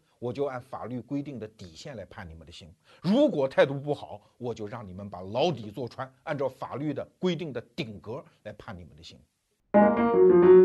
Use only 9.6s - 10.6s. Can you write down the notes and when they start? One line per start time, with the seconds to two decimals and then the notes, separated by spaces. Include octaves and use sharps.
9.74 G#3
9.81 A#3
9.97 A#3
10.13 F#3
10.30 F3
10.42 F#3